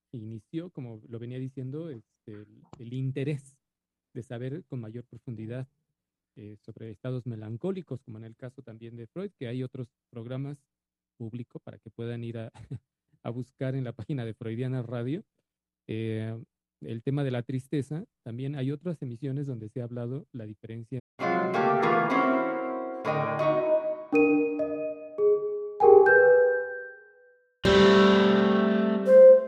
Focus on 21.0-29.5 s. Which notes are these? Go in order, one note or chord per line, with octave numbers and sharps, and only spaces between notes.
C3 F3 F#3 G#3 F4
A3 A#3 G4 A4
E3 A3 B3 F4 G#4 A#4
C4 C#4 E4 F#4 A#4 C5
A2 D3 A#4 D#5 G5
D#4 E4 F#4 D#5
D4 A#4 D#7
D#5
G#4
G4 G#4 A#4 G5 G#5
B4 G6
G3 A3 C4
C5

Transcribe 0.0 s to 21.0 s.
inició, como lo venía diciendo, este, el, interés de saber con mayor profundidad eh, sobre estados melancólicos, como en el caso también de Freud, que hay otros programas públicos para que puedan ir a, buscar en la página de Freudiana Radio. Eh, el tema de la tristeza, también hay otras emisiones donde se ha hablado la diferencia